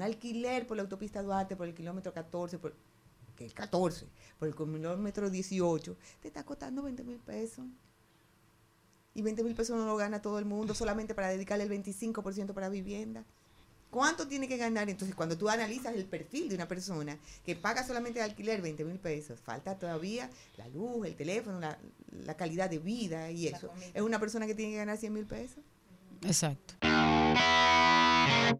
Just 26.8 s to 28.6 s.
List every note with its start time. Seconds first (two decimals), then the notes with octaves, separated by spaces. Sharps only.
26.84 D#2
27.36 B3 E4
28.26 C#3 A#3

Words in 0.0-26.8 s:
alquiler por la autopista Duarte, por el kilómetro 14, por, que es 14, por el kilómetro 18, te está costando 20 mil pesos. Y 20 mil pesos no lo gana todo el mundo solamente para dedicarle el 25% para vivienda. ¿Cuánto tiene que ganar? Entonces, cuando tú analizas el perfil de una persona que paga solamente de alquiler 20 mil pesos, falta todavía la luz, el teléfono, la, la calidad de vida y eso. Es una persona que tiene que ganar 100 mil pesos. Exacto.